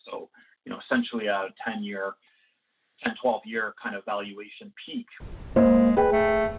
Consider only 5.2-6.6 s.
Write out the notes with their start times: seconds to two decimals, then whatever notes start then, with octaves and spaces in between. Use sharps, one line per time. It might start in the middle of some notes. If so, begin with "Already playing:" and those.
5.56 G#3 A#3 C5
5.97 G#4 B4 G5
6.12 A3